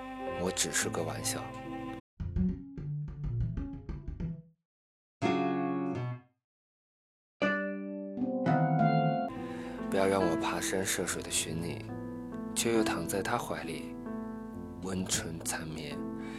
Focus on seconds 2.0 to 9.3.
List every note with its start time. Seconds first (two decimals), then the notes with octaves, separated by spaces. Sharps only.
2.20 F2
2.36 F#3
2.49 C#4
2.78 D3
3.08 D3
3.24 A#1
3.40 E3
3.57 C#4
3.73 C#3
3.89 E4
4.08 D4
4.20 E3
5.22 C#3 F#3 D4 F4 F#4
5.95 B2
7.42 G3 D4 D5
8.17 B3 C4
8.46 D#3 E3 C4 F5 F#5
8.79 A3 F5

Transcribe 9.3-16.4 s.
不要让我爬山涉水的寻你，却又躺在他怀里温存缠绵。